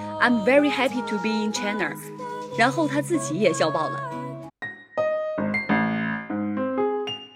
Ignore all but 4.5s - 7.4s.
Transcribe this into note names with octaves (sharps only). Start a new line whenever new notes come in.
A#6
D#5
G#1
C7
A1
G#2
C4
G#4
F7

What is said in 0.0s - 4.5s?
"I'm very happy to be in China"，然后他自己也笑爆了。